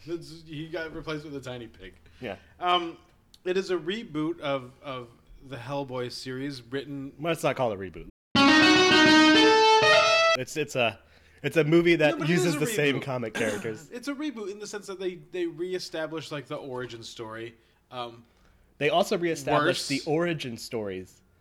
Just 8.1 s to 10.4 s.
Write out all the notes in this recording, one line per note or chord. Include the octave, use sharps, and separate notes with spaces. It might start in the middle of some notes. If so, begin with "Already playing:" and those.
C#4
D#4
F#4
F#4
D#4
D#4
A4
D#5
E5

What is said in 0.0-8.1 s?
That's, he got replaced with a tiny pig. Yeah. Um, it is a reboot of of the Hellboy series, written. Well, it's not called a reboot.